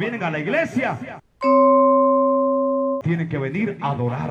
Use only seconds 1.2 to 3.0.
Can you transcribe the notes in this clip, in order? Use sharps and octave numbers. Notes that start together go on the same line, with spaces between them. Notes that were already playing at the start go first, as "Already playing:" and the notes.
C4 C#5 C6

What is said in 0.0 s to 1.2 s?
vienen a la iglesia,